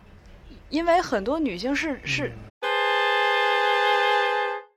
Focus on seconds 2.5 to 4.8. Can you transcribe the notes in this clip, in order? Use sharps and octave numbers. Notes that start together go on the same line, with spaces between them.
G#4 B4 C5 A5